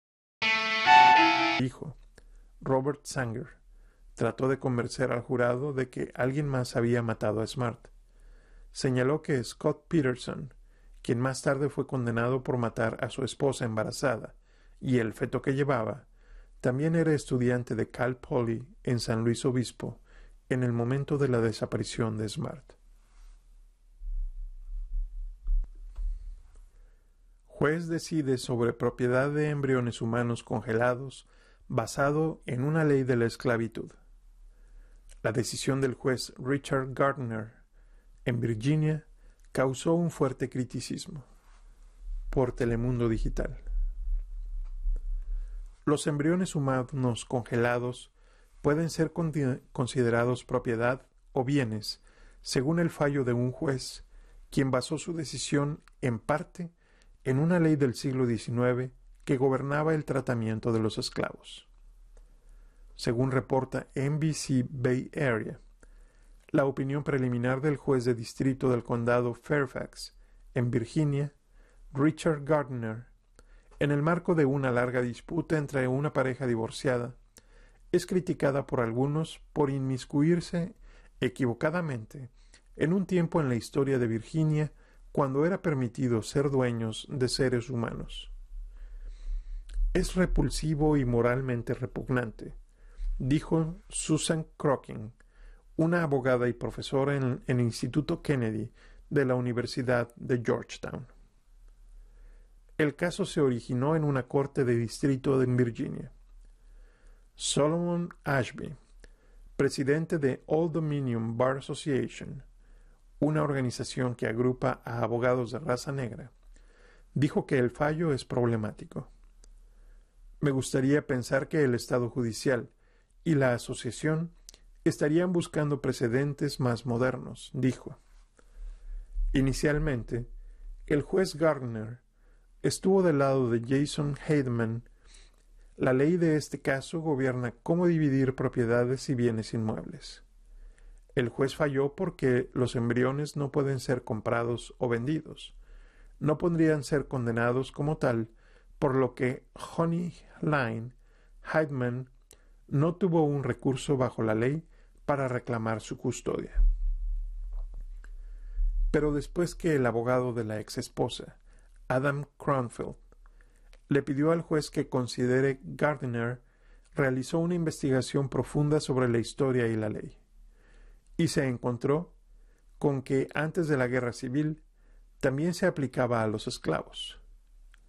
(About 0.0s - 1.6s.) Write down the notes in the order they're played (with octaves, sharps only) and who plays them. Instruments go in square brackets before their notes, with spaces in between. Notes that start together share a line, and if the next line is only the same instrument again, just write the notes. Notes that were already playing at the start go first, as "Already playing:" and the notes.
[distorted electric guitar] A3
[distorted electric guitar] C3 F#4 [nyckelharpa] F#5 A5
[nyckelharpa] E4 [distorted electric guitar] F5 G#5